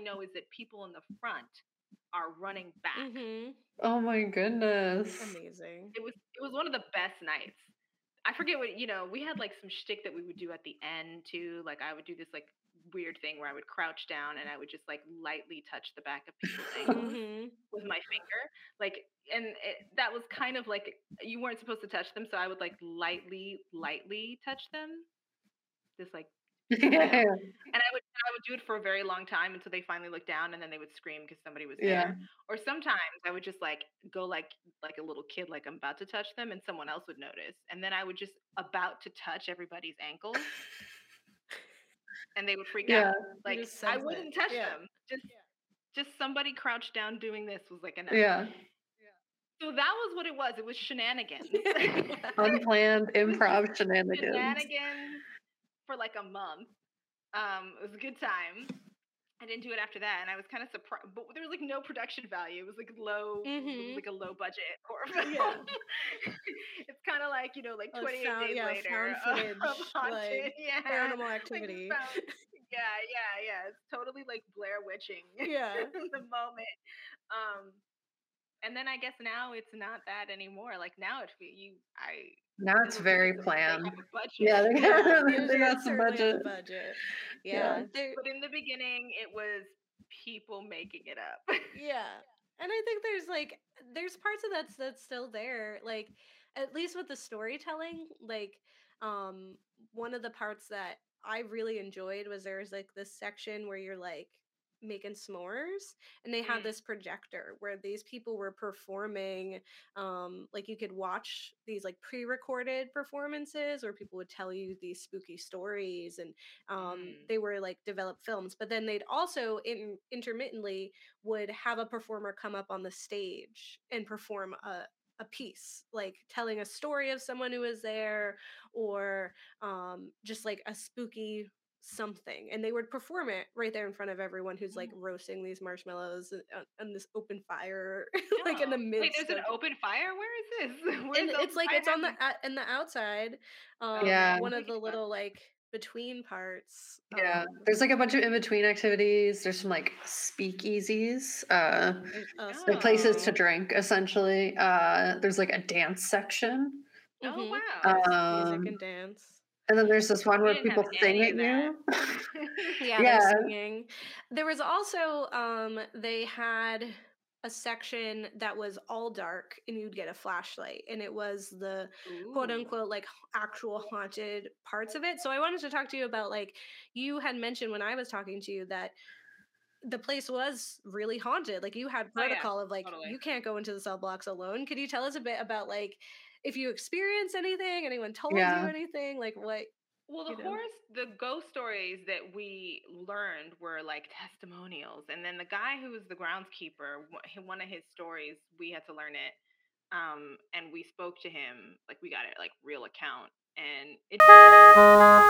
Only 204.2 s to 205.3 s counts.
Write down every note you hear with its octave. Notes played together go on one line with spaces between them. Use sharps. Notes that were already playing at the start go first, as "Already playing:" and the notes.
Already playing: D#5
G#4
D#5
G#3
G#4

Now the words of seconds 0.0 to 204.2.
know is that people in the front are running back. Mhm. Oh my goodness. Amazing. It was it was one of the best nights. I forget what you know. We had like some shtick that we would do at the end too. Like I would do this like weird thing where I would crouch down and I would just like lightly touch the back of people's ankles Mhm. with my finger. Like, and it, that was kind of like you weren't supposed to touch them, so I would like lightly, lightly touch them, just like yeah. and I would I would do it for a very long time until they finally looked down and then they would scream because somebody was Yeah. there. Or sometimes I would just like go like like a little kid, like I'm about to touch them, and someone else would notice, and then I would just about to touch everybody's ankles, and they would freak Yeah. out. Like I wouldn't touch Yeah. them. Just just somebody crouched down doing this was like enough. Yeah. So that was what it was. It was shenanigans. Unplanned improv shenanigans. shenanigans for like a month. Um, it was a good time. I didn't do it after that, and I was kind of surprised. But there was like no production value. It was like low, mm-hmm. was like a low budget horror film. Yeah. it's kind of like you know, like twenty eight days yeah, later, footage, like, yeah, paranormal activity. Like found, yeah, yeah, yeah. It's totally like Blair Witching. Yeah, the moment. Um, and then I guess now it's not that anymore. Like now it you I now it's very planned. Yeah, they, got, they got some budget. budget. Yeah. yeah. But in the beginning, it was people making it up. yeah. And I think there's like there's parts of that's that's still there. Like at least with the storytelling, like um one of the parts that I really enjoyed was there was like this section where you're like making s'mores and they had mm. this projector where these people were performing um like you could watch these like pre-recorded performances where people would tell you these spooky stories and um mm. they were like developed films but then they'd also in intermittently would have a performer come up on the stage and perform a a piece like telling a story of someone who was there or um just like a spooky something and they would perform it right there in front of everyone who's like mm. roasting these marshmallows on, on this open fire like in the midst Wait, there's of... an open fire? Where is this? Where's and it's like it's on the in the outside um, yeah. one of the little like between parts yeah. um, there's like a bunch of in-between activities. There's some like speakeasies uh oh. like places to drink essentially. Uh there's like a dance section. Oh mm-hmm. wow um, music and dance and then there's this one where people sing at you. yeah, yeah. singing. There was also um they had a section that was all dark and you'd get a flashlight and it was the Ooh. quote unquote like actual haunted parts of it. So I wanted to talk to you about like you had mentioned when I was talking to you that the place was really haunted. Like you had protocol oh, yeah, of like totally. you can't go into the cell blocks alone. Could you tell us a bit about like if you experience anything, anyone told yeah. you anything, like what well, the horror, the ghost stories that we learned were like testimonials, and then the guy who was the groundskeeper, one of his stories, we had to learn it, um, and we spoke to him, like we got it like real account, and it